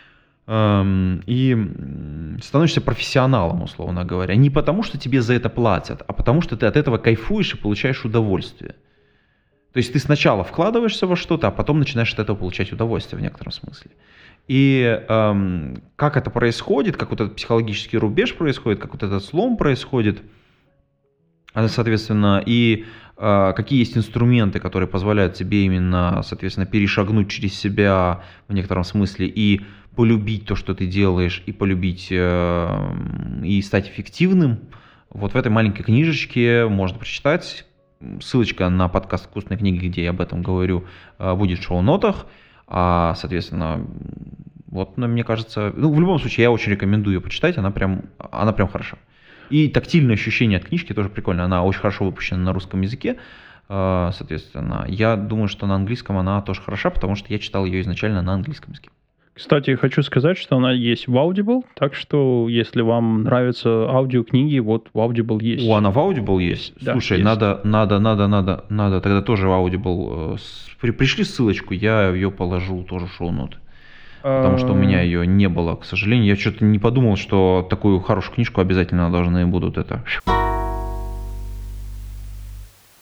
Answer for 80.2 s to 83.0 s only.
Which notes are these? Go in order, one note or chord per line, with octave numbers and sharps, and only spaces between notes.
G1 E4 F#4 A#4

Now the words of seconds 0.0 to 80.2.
эм, и становишься профессионалом, условно говоря. Не потому, что тебе за это платят, а потому, что ты от этого кайфуешь и получаешь удовольствие. То есть ты сначала вкладываешься во что-то, а потом начинаешь от этого получать удовольствие в некотором смысле. И эм, как это происходит, как вот этот психологический рубеж происходит, как вот этот слом происходит, э, соответственно, и э, какие есть инструменты, которые позволяют тебе именно, соответственно, перешагнуть через себя в некотором смысле и полюбить то, что ты делаешь, и полюбить э, и стать эффективным. Вот в этой маленькой книжечке можно прочитать. Ссылочка на подкаст «Вкусной книги», где я об этом говорю, э, будет в шоу-нотах. А, соответственно, вот, ну, мне кажется, ну, в любом случае, я очень рекомендую ее почитать, она прям, она прям хороша. И тактильное ощущение от книжки тоже прикольно, она очень хорошо выпущена на русском языке, а, соответственно. Я думаю, что на английском она тоже хороша, потому что я читал ее изначально на английском языке. Кстати, хочу сказать, что она есть в Audible, так что если вам нравятся аудиокниги, вот в Audible есть. О, она в Audible есть? Да, Слушай, есть. надо, надо, надо, надо, надо тогда тоже в Audible. Э, пришли ссылочку, я ее положу тоже в шоу-ноты. Потому что у меня а. ее не было, к сожалению. Я что-то не подумал, что такую хорошую книжку обязательно должны будут это.